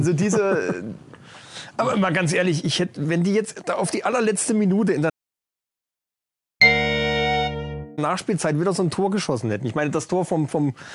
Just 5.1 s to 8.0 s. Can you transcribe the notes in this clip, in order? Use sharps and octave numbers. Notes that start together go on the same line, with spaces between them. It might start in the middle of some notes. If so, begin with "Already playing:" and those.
D2 A#4 F#5 C7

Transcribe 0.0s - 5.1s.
Also diese, Aber mal ganz ehrlich, ich hätte, wenn die jetzt auf die allerletzte Minute in der